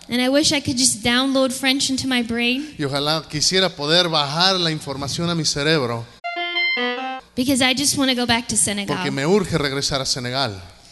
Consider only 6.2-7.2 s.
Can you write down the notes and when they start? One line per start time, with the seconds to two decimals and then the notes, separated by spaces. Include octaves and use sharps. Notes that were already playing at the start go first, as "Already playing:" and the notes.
6.24 F5
6.36 F4
6.56 C6
6.77 B3
6.97 C4